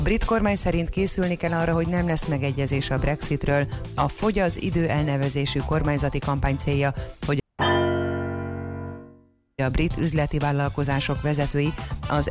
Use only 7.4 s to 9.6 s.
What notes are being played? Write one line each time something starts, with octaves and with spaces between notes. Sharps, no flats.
F#1 F4 G5 B5 A6 G7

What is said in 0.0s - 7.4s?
brit kormány szerint készülni kell arra, hogy nem lesz megegyezés a Brexitről. A Fogy az idő elnevezésű kormányzati kampány célja, hogy